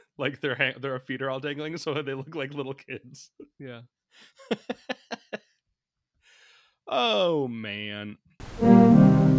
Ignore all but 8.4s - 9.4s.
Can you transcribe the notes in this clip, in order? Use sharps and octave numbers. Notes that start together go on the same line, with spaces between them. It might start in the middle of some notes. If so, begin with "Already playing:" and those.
A#2 G3 A#3
C3 D#3 G3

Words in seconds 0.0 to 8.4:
like their ha- their feet are all dangling so they look like little kids. Yeah. oh man.